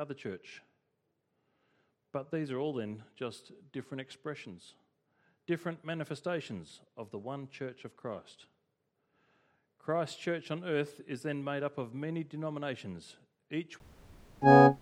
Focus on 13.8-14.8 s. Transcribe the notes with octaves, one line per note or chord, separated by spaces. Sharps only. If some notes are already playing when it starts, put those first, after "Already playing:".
C#3 B3 G#5